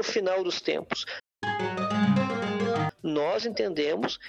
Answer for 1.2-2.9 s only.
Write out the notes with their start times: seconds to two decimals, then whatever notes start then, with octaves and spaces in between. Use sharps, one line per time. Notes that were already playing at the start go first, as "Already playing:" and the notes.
1.43 G#4
1.59 F#3
1.77 D#5
1.90 G#3
2.03 C#3
2.16 C4
2.30 A#3
2.42 G#3
2.60 A#3
2.76 D#3